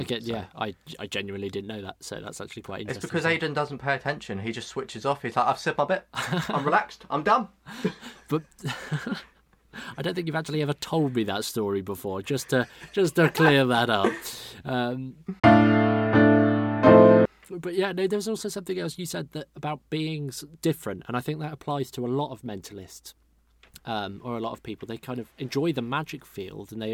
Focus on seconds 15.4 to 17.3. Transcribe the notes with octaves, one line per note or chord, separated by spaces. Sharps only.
A2 A3 D4 F5
A2 A3 D4
A2 F3 A3 C4 D#4 C5